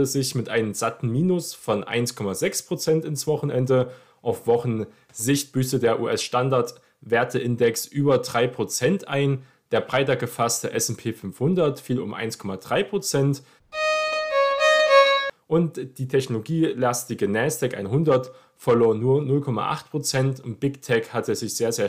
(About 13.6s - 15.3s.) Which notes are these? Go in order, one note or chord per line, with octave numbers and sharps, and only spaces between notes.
D#5
C#5
D#5
C#5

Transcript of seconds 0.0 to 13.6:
sich mit einem satten Minus von 1,6% ins Wochenende auf Wochensicht büßte der US-Standard-Werteindex über 3% ein. Der breiter gefasste SP 500 fiel um 1,3%